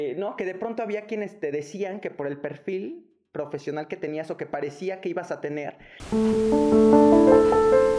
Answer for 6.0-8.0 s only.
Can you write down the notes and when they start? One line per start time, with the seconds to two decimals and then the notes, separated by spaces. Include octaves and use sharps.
6.12 A3
6.33 A3
6.52 D4
6.72 A3
6.93 D4
7.12 E4
7.27 C5
7.32 A4
7.52 A4
7.72 C5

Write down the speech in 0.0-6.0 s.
no, que de pronto había quienes te decían que por el perfil profesional que tenías o que parecía que ibas a tener,